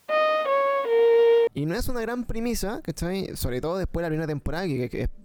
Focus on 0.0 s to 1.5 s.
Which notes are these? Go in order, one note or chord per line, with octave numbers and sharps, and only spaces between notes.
D#5
C#5
A#4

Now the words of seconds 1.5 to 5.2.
y no es una gran premisa, ¿cachai? Sobre todo después de la primera temporada, que, que es